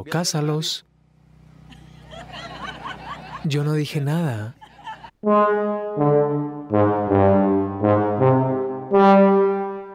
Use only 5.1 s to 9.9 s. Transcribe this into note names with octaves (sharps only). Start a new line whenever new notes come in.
G#3
D3
G#2
G2
G#2
C3
G3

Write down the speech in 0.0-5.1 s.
Cásalos. Yo no dije nada.